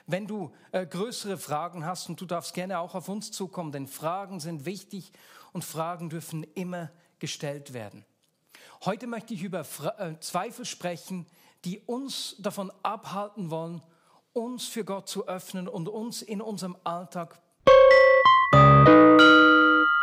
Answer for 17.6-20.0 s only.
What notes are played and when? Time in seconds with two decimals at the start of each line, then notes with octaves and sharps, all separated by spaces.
17.67 C5 C#5 C#6
17.91 B6
18.25 C6
18.53 C#2 D5 D#6
18.86 D#4 B4 D#5
19.19 F6 F#7